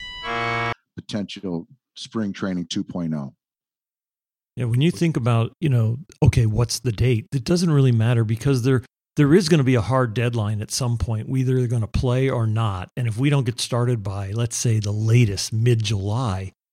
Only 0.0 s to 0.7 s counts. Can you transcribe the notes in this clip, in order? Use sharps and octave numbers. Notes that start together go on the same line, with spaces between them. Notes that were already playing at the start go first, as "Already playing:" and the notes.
Already playing: B5
A#2 A#3 E4 C#6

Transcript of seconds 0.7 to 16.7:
potential spring training 2.0. Yeah, when you think about, you know, okay, what's the date? It doesn't really matter because there there is going to be a hard deadline at some point. We either are going to play or not. And if we don't get started by, let's say, the latest mid July,